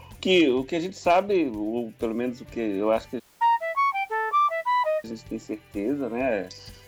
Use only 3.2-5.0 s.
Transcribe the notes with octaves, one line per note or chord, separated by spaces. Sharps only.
A#5
E5
C#6
G5
A4
D6
E5
B5
D#5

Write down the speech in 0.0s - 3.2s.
Que, o que a gente sabe, ou pelo menos o que eu acho que a